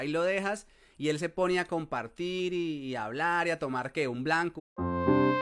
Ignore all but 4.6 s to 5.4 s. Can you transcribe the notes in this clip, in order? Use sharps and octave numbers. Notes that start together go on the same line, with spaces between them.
F2 C5
C3 G3 D4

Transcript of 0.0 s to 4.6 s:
Ahí lo dejas y él se pone a compartir y, a hablar y a tomar qué, un blanco,